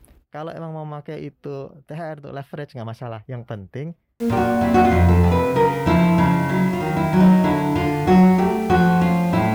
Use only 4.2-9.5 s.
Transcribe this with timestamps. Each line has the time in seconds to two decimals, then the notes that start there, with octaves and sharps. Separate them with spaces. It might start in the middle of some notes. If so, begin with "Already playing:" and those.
Already playing: A#3
4.30 A#2 G4
4.37 F#4
4.61 C3 E4
4.74 F#4
4.85 F4
4.92 F2
5.08 A4
5.23 C3
5.32 B4
5.55 C#3 A#4
5.86 F3 E4
6.18 C#3 D#4
6.49 F#3 E4
6.73 F4
6.81 D#3
6.97 E4
7.13 F#3
7.20 D#4
7.44 D3 E4
7.75 D3 F4
8.07 F#3 F#4
8.38 A3 G4
8.70 F3 F#4
9.01 C#4 F4
9.33 A2 E4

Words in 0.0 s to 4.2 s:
Kalau emang mau pakai itu THR untuk leverage nggak masalah. Yang penting